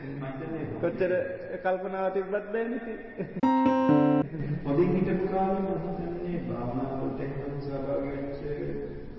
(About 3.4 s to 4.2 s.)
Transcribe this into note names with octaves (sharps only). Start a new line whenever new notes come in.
C4 A#5
C4
D3